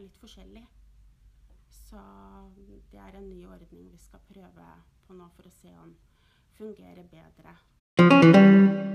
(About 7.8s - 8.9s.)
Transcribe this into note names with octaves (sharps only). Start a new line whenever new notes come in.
F3
C#4
E3
G3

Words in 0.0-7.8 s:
litt forskjellige. Så det er en ny ordning vi skal prøve på nå for å se om fungerer bedre.